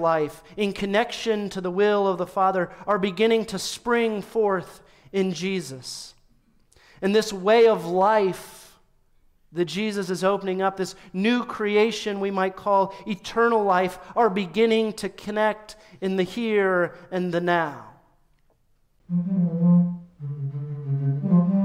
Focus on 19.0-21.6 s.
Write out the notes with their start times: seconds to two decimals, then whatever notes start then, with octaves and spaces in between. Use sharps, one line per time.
19.09 F3
19.24 G3
19.34 F3
19.45 E3
19.56 F3
20.19 D3
20.34 C#3
20.50 D3
20.66 D3
20.82 C#3
20.97 C#3
21.13 D3
21.22 G3
21.29 F3
21.45 G3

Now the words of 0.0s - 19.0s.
life, in connection to the will of the Father, are beginning to spring forth in Jesus. And this way of life that Jesus is opening up, this new creation we might call eternal life, are beginning to connect in the here and the now.